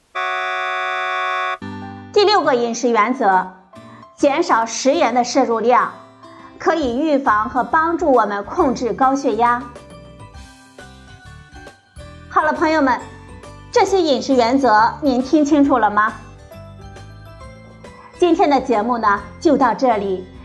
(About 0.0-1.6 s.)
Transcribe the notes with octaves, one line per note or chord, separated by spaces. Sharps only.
F#4 C#5 E5 D6 D#6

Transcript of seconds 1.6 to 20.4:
第六个饮食原则，减少食盐的摄入量，可以预防和帮助我们控制高血压。好了，朋友们，这些饮食原则您听清楚了吗？今天的节目呢就到这里，